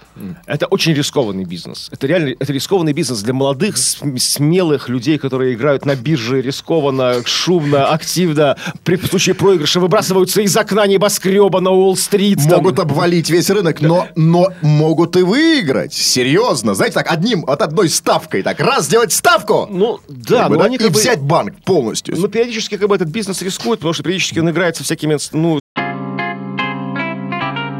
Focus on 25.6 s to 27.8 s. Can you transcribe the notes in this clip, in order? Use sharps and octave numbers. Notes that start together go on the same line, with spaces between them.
C#3 G3 C4 F4 G#4
F4 G#4
C#3 G3 C4 G#4 C5
C#4
E4
F4
C#3 G3 C4 E4 G4
A#4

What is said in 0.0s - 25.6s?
Это очень рискованный бизнес. Это реально это рискованный бизнес для молодых, см- смелых людей, которые играют на бирже рискованно, шумно, активно. При случае проигрыша выбрасываются из окна небоскреба на Уолл-стрит. там. Могут обвалить весь рынок, но, но могут и выиграть. Серьезно. Знаете, так, одним, от одной ставкой. Так, раз сделать ставку. Ну, да, Как бы, но они и как бы... взять банк полностью. Ну, периодически как бы этот бизнес рискует, потому что периодически он играет со всякими, ну,